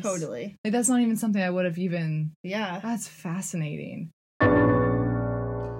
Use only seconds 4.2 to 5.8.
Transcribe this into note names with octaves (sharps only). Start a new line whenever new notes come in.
A#1 B3 C#4 D4 C#6 A6